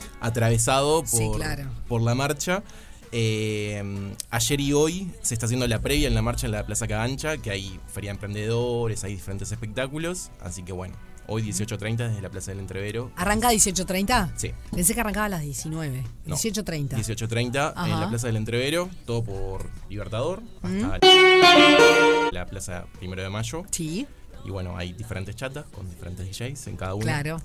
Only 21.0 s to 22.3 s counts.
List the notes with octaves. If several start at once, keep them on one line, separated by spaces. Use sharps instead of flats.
F#4
F4
D4
A#4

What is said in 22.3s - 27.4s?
la Plaza Primero de Mayo. Sí. Y bueno, hay diferentes chatas con diferentes DJs en cada uno, Claro.